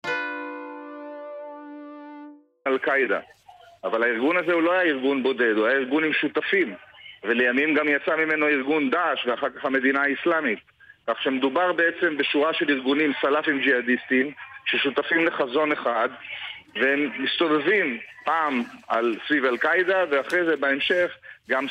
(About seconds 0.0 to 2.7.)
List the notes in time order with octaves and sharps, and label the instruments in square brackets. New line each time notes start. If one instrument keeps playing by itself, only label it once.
[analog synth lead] D4 [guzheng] F4 B4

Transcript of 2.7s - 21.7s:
אל-קאעידה. אבל הארגון הזה הוא לא היה ארגון בודד, הוא היה ארגון עם שותפים ולימים גם יצא ממנו ארגון דאעש ואחר כך המדינה האסלאמית כך שמדובר בעצם בשורה של ארגונים סלאפים ג'יהאדיסטים ששותפים לחזון אחד והם מסתובבים פעם על סביב אל-קאעידה ואחרי זה בהמשך גם